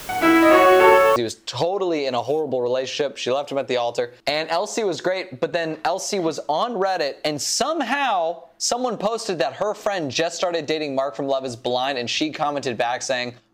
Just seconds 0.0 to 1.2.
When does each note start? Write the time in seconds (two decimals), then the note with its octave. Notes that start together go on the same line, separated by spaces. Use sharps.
0.09 F#5
0.21 E4 E5
0.42 D#5
0.51 F#4 C#5
0.80 A4 C#5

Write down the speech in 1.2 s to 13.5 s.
he was totally in a horrible relationship. She left him at the altar, and LC was great, but then LC was on Reddit, and somehow someone posted that her friend just started dating Mark from Love is Blind, and she commented back saying,